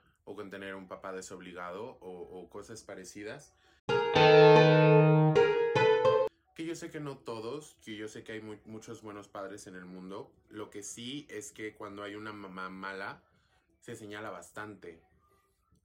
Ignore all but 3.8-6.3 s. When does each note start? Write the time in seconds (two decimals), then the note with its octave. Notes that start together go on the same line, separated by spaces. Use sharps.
3.89 G#4 A#4
4.16 D#3 A4 B4
4.56 A4 B4
5.36 G#4 A#4
5.75 A4 B4
6.05 C5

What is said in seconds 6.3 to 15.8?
Que yo sé que no todos, que yo sé que hay mu- muchos buenos padres en el mundo. Lo que sí es que cuando hay una mamá mala, se señala bastante.